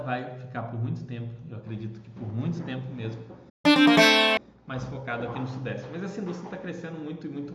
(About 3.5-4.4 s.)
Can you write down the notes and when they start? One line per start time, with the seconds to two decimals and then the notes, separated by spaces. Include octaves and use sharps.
3.65 D4
3.76 C4
3.87 A#3
3.97 A3 C4